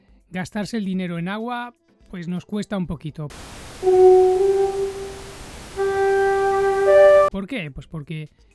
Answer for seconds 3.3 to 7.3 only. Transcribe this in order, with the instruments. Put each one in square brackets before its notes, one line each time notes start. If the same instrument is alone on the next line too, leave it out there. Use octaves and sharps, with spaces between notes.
[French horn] F#4
G4
[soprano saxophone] G4
[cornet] D5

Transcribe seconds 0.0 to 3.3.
gastarse el dinero en agua pues nos cuesta un poquito.